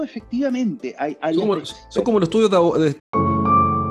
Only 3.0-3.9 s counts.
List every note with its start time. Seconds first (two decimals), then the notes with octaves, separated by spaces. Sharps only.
3.13 F#2 C#3 E3 A3 C#4 C#6
3.45 D6